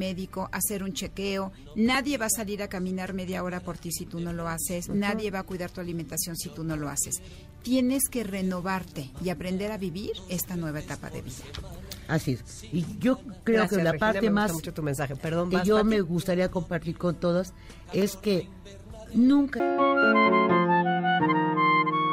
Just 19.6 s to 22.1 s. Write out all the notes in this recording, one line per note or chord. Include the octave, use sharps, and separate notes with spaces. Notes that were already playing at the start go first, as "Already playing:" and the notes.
Already playing: C#4 F4
C#4 C#6
F6
A3
C6
F#3
C6
F3 C6
A5
F#5
F#5
D#3 A#5
C6
A#5
C6
C6
C#6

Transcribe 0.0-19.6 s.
médico, hacer un chequeo, nadie va a salir a caminar media hora por ti si tú no lo haces, nadie va a cuidar tu alimentación si tú no lo haces. Tienes que renovarte y aprender a vivir esta nueva etapa de vida. Así es. Y yo creo que la parte más tu mensaje. Perdón, que yo me gustaría compartir con todas es que nunca